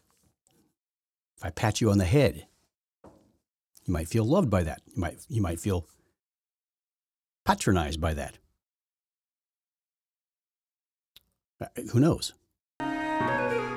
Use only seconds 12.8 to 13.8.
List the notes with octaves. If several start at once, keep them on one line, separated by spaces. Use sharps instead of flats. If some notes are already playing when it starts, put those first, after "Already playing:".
Already playing: C#3 D#4
B2
C#5
B4
A#4
G#4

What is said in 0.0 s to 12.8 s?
If I pat you on the head, you might feel loved by that. You might you might feel patronized by that. Uh, who knows?